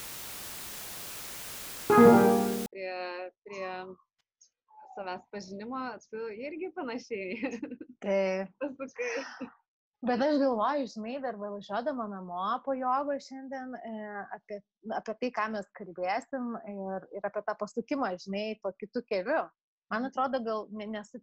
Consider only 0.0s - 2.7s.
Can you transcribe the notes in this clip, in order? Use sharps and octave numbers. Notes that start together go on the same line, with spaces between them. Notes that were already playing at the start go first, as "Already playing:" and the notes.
G#4
A#3
G3
G4